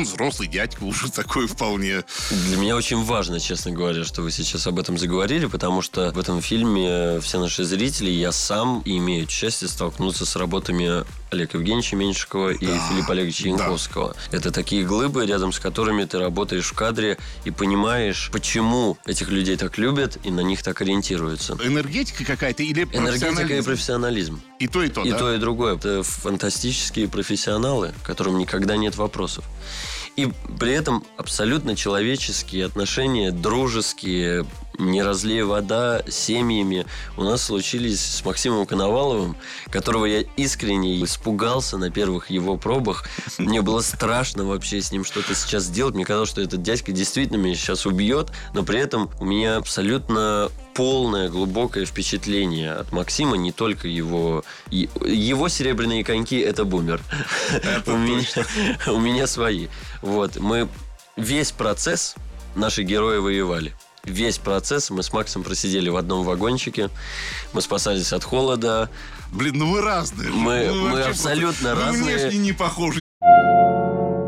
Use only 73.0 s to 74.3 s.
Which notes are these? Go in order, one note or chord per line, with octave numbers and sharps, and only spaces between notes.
F2 C#3 F#3 A3 F5